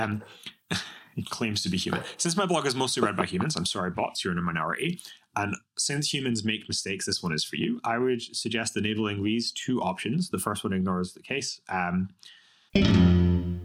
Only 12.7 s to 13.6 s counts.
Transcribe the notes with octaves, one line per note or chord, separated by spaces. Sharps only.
G3
F2
G#2
F2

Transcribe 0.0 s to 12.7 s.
Um, he claims to be human. Since my blog is mostly read by humans, I'm sorry, bots, you're in a minority. And since humans make mistakes, this one is for you. I would suggest enabling these two options. The first one ignores the case. Um,